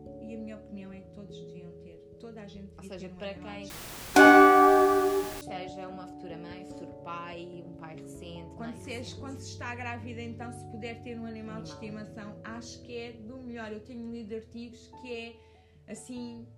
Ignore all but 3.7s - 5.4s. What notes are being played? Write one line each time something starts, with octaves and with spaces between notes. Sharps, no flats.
D4 G4 D#5 F#5 G#5